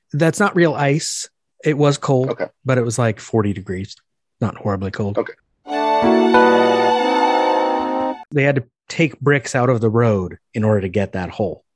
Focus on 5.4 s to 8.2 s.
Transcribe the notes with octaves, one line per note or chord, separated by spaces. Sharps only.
A3 D4 F#5 A5
A#3 E4 F#4
A#2 G3 B4 D#5
C4 D#4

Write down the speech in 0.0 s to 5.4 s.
That's not real ice. It was cold, Okay. but it was like 40 degrees, not horribly cold. Okay.